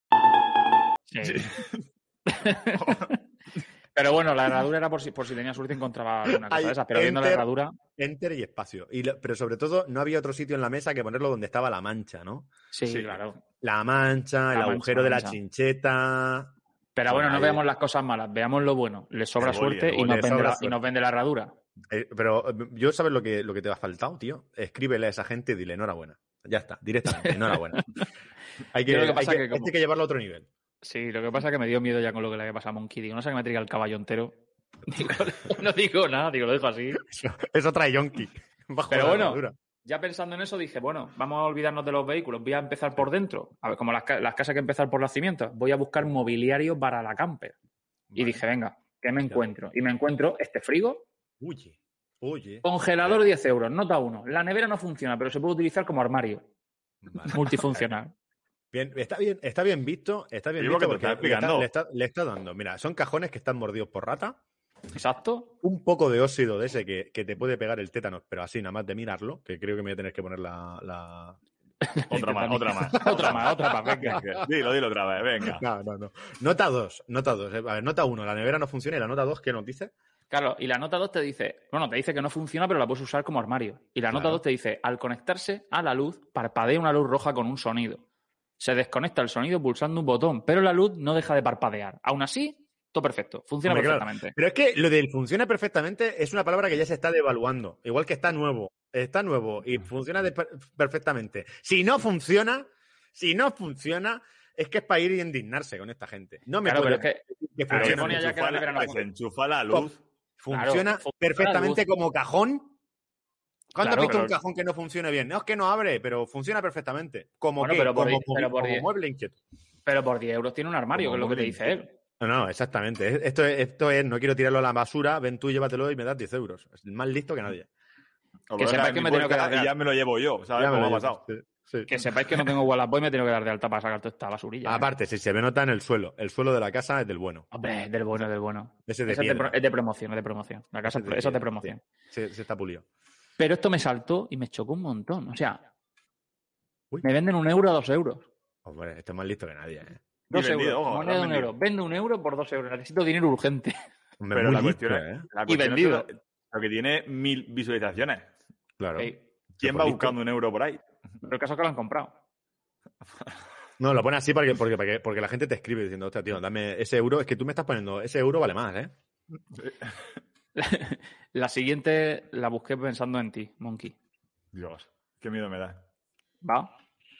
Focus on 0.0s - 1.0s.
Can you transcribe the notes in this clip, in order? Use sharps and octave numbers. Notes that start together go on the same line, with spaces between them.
A5
A5
G#5
G#5
G#5
A5